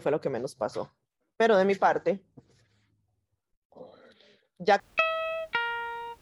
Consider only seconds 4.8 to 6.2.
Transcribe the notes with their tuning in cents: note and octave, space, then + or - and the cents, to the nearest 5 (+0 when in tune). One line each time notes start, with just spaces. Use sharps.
E5 -30
A#4 +10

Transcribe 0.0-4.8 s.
fue lo que menos pasó. Pero de mi parte, ya